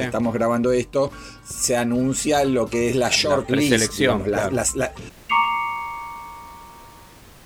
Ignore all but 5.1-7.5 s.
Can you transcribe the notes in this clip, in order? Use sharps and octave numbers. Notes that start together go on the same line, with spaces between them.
A#5 C#6 D6 C7 C#7 F7